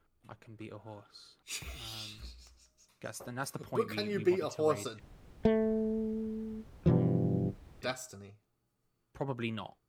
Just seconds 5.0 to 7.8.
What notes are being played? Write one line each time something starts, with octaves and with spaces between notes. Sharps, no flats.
A3
G2 B2 E3 F3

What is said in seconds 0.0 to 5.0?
I can beat a horse. Um, that's then that's the point. but can we- you we beat a horse at.